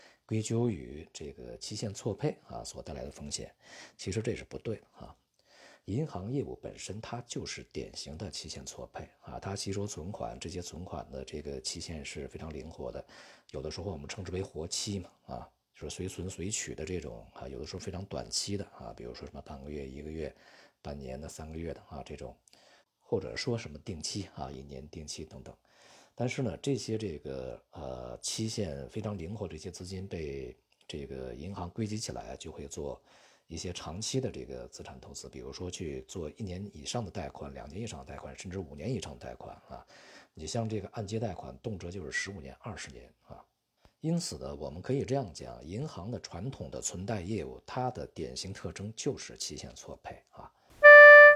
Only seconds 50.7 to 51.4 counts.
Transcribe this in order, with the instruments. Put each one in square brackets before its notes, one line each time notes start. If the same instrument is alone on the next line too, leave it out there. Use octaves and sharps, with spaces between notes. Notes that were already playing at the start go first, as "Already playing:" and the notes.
[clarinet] D5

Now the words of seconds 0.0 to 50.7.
归咎于这个期限错配啊所带来的风险，其实这是不对啊。银行业务本身，它就是典型的期限错配啊，它吸收存款，这些存款的这个期限是非常灵活的，有的时候我们称之为活期嘛，啊，就是随存随取的这种啊，有的时候非常短期的啊，比如说什么半个月、一个月、半年的、三个月的啊这种，或者说什么定期啊、一年定期等等，但是呢，这些这个呃期限非常灵活，这些资金被这个银行归集起来，就会做。一些长期的这个资产投资，比如说去做一年以上的贷款、两年以上的贷款，甚至五年以上的贷款啊。你像这个按揭贷款，动辄就是十五年、二十年啊。因此呢，我们可以这样讲，银行的传统的存贷业务，它的典型特征就是期限错配啊。